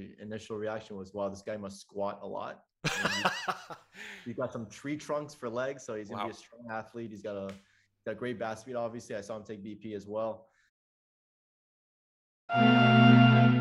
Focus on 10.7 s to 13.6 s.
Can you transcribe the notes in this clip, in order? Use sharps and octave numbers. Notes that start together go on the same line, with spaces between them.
B2 A3 F5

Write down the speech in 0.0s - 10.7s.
initial reaction was, wow, this guy must squat a lot. he's got some tree trunks for legs, so he's gonna wow. be a strong athlete. He's got a got great bat speed, obviously. I saw him take BP as well.